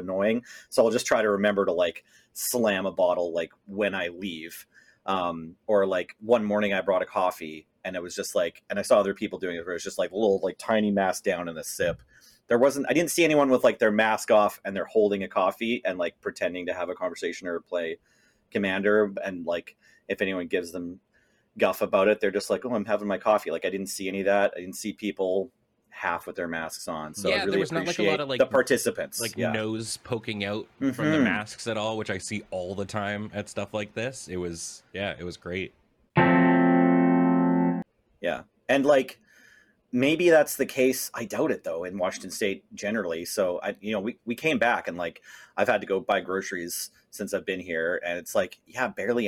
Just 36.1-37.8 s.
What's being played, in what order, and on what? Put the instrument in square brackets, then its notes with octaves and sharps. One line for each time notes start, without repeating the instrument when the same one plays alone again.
[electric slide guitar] F3 F#3 A3 C4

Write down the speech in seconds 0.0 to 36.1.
annoying. So I'll just try to remember to like slam a bottle like when I leave. Um, or like one morning I brought a coffee and it was just like and i saw other people doing it where it was just like little like tiny mask down in a sip there wasn't i didn't see anyone with like their mask off and they're holding a coffee and like pretending to have a conversation or play commander and like if anyone gives them guff about it they're just like oh i'm having my coffee like i didn't see any of that i didn't see people half with their masks on so Yeah, i there was not, like, a lot of, like- the participants like yeah. nose poking out from the Mhm. masks at all, which I see all the time at stuff like this. It was yeah, it was great.